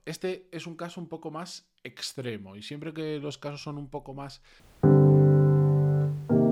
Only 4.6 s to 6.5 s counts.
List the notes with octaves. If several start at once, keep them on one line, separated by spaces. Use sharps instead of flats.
G2 D3 G3 C4
C3 D#3 A#3